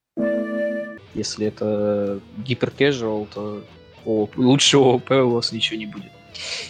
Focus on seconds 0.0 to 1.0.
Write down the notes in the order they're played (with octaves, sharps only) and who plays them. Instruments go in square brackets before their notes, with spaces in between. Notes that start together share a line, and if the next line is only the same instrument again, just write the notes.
[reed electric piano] A3 B3 E4 [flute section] D5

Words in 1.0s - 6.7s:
Если это гиперкэжуал, то о, лучше ООП у вас ничего не будет.